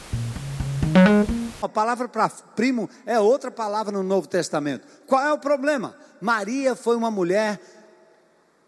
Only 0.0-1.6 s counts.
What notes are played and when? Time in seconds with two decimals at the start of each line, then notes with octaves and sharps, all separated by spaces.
0.13 A#2
0.36 C#3
0.60 C#3
0.82 D#3
0.95 F#3
1.06 G#3
1.29 A#3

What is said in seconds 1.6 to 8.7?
a palavra para primo é outra palavra no Novo Testamento. Qual é o problema? Maria foi uma mulher